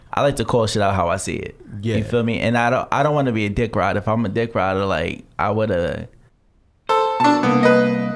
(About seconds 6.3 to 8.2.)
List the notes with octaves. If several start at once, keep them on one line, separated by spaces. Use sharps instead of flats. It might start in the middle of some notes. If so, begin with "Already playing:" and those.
A4 C5
B2 D4 A5
C2 A#3 B3
B4 D#5